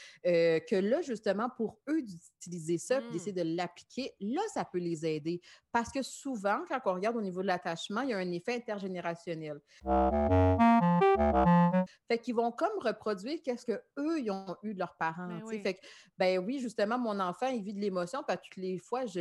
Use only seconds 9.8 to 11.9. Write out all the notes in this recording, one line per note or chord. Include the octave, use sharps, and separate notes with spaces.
C2
D2
F#2
A#3
F3
G4
D2
C2
F3
F#3